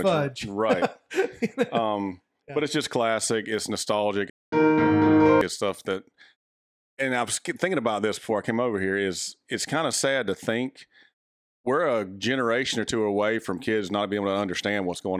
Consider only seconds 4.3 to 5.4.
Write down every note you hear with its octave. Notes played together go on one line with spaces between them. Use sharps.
D#3 A#4
G#2
D#3
A#4
C5